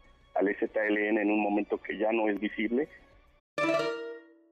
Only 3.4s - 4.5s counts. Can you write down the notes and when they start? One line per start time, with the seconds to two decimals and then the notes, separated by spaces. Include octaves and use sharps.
3.58 D5
3.63 E4
3.69 E5
3.74 D5
3.79 A#4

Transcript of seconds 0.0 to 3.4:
al EZLN en un momento que ya no es visible